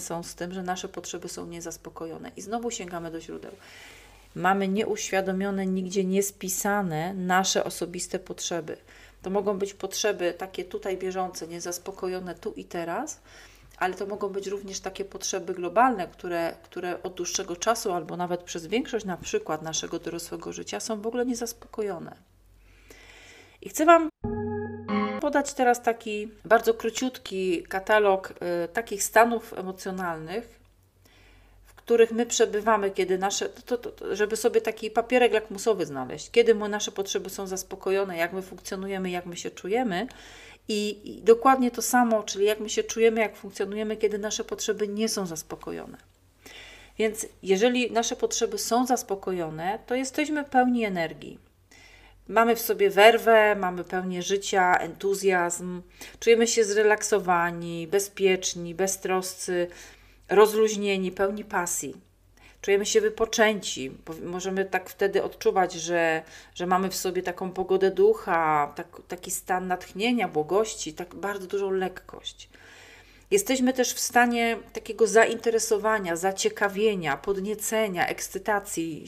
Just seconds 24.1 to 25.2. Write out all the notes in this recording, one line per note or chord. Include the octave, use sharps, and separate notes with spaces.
G2 A#3 G#4
G#3 C4 C6 C#6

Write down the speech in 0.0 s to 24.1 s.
są z tym, że nasze potrzeby są niezaspokojone. I znowu sięgamy do źródeł mamy nieuświadomione, nigdzie niespisane nasze osobiste potrzeby. To mogą być potrzeby takie tutaj bieżące, niezaspokojone tu i teraz, ale to mogą być również takie potrzeby globalne, które, które od dłuższego czasu albo nawet przez większość na przykład naszego dorosłego życia są w ogóle niezaspokojone. I chcę Wam